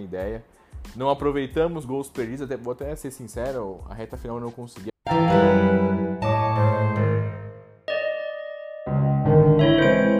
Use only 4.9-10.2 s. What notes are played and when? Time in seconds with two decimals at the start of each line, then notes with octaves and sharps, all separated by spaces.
5.07 E3 A4 F5 G5 A#5
5.28 F#2 G3 E4 B4 F#5 G#5 B6
6.22 A2 C#5 D#5 A5 D6
6.55 G#2 C5
6.96 G#1
7.88 D5 D#5
8.86 C#2
9.24 G#1 D3 D#3
9.59 E4 C#5 E5
9.78 E3 G#3 C4 C5 D7